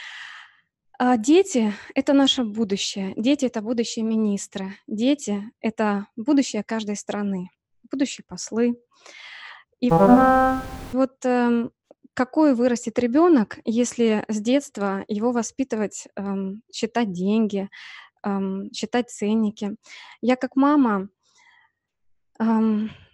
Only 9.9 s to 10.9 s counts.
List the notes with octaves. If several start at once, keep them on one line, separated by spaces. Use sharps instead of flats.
E3
G3
B3
C4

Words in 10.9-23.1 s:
вот э, какой вырастет ребенок, если с детства его воспитывать, эм, считать деньги, эм, считать ценники. Я как мама, эм,